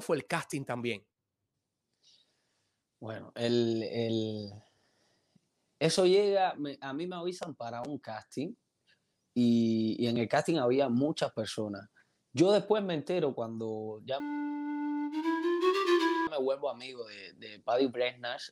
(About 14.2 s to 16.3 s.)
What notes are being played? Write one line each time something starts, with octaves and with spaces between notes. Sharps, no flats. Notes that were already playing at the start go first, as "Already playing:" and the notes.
Already playing: D4
D#4
E4
F4
F#4
G4
F4
E4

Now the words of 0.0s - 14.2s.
fue el casting también? Bueno, el, eso llega, a mí me avisan para un casting y, en el casting había muchas personas. Yo después me entero cuando ya